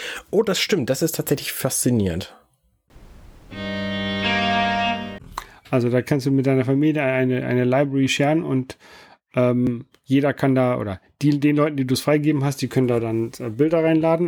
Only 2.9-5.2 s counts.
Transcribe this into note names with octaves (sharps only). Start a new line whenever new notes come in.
G2 G3 D#4
A#3